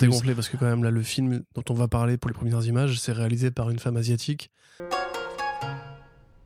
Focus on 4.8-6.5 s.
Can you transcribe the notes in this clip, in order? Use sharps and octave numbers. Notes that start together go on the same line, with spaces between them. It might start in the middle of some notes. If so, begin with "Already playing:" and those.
Already playing: F3
F#4 C#5 F5
A#4
C#5 G#5
C#3 A#4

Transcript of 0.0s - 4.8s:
t'es gonflé parce que quand même là, le film dont on va parler pour les premières images, c'est réalisé par une femme asiatique.